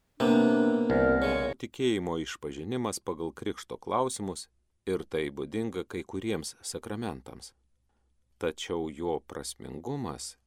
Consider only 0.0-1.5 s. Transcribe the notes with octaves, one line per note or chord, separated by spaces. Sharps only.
C3 A#3 B3 D4
C2 A#4
C#3 G#3 C#5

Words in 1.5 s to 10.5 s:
tikėjimo išpažinimas pagal krikšto klausimus ir tai būdinga kai kuriems sakramentams. Tačiau jo prasmingumas